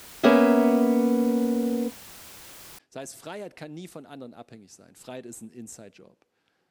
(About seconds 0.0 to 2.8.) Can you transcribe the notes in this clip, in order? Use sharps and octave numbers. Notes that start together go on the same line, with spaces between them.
A#3 B3 C#4 E5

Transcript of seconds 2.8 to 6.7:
Das heißt, Freiheit kann nie von anderen abhängig sein. Freiheit ist ein Inside-Job.